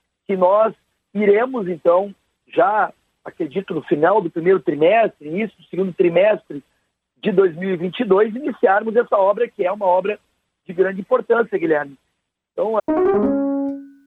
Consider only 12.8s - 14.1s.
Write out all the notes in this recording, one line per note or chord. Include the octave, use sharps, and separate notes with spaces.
D#4
F#4
G4
G#3
C#4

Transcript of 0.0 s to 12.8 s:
que nós iremos, então, já acredito no final do primeiro trimestre, início do segundo trimestre de 2022, iniciarmos essa obra, que é uma obra de grande importância, Guilherme. Então,